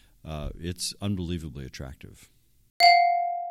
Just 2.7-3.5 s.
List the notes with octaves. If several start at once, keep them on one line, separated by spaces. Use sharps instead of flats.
F5 F#5